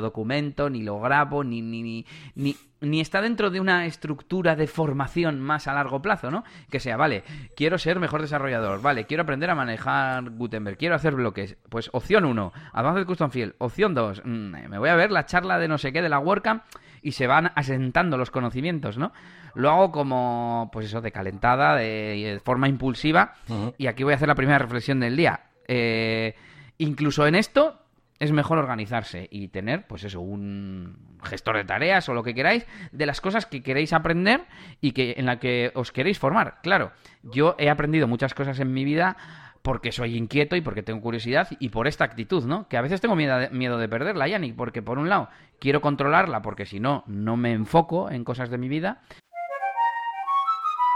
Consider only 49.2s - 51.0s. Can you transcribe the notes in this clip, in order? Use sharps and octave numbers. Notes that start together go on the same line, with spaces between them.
F5
C#5
G5
A#5
A#5
G5
C#6
E6
D#6
B5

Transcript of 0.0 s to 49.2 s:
documento, ni lo grabo, ni, ni, ni, ni ni está dentro de una estructura de formación más a largo plazo, ¿no? Que sea, vale, quiero ser mejor desarrollador, vale, quiero aprender a manejar Gutenberg, quiero hacer bloques. Pues opción 1, Advanced Custom Field. Opción 2, mm, me voy a ver la charla de no sé qué de la WordCamp y se van asentando los conocimientos, ¿no? Lo hago como, pues eso, de calentada, de, forma impulsiva. Y aquí voy a hacer la primera reflexión del día. Eh, incluso en esto es mejor organizarse y tener, pues eso, un gestor de tareas o lo que queráis, de las cosas que queréis aprender y que en la que os queréis formar. Claro, yo he aprendido muchas cosas en mi vida porque soy inquieto y porque tengo curiosidad y por esta actitud, ¿no? Que a veces tengo miedo de, miedo de perderla, Yannick, porque por un lado quiero controlarla porque si no, no me enfoco en cosas de mi vida,